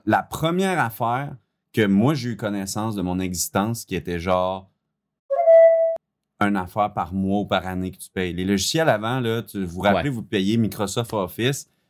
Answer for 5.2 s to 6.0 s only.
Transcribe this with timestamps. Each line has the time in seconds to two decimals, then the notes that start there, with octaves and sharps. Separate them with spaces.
5.30 C#5
5.37 F5
5.44 E5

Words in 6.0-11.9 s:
une affaire par mois ou par année que tu payes. Les logiciels avant, là, tu vous rappelez, vous payez Microsoft Office,